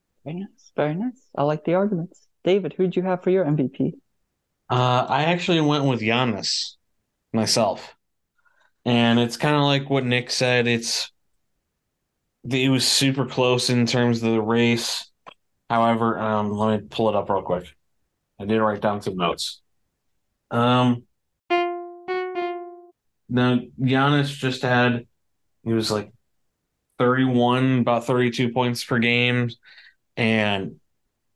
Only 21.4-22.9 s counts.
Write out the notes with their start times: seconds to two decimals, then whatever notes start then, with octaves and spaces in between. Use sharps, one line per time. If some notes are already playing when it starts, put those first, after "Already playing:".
21.51 F4
22.08 F#4
22.35 F4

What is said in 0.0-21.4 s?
Very nice. Very nice. I like the arguments. David, who'd you have for your MVP? Uh, I actually went with Giannis myself. And it's kind of like what Nick said. It's it was super close in terms of the race. However, um, let me pull it up real quick. I did write down some notes. Um,